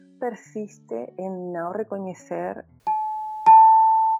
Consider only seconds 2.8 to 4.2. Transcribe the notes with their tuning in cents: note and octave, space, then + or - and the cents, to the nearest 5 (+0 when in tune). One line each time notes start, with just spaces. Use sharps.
A5 -35
A5 +15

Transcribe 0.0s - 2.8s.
persiste em não reconhecer